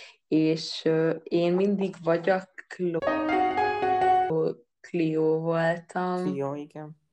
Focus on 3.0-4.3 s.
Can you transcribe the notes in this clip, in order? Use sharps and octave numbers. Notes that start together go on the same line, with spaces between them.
C#5
D#4 D#5
F5
F#4 F#5
F#5
G#4 G#5
F#4 F#5
F#4 F#5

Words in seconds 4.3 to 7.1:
Clio voltam. Clio, igen.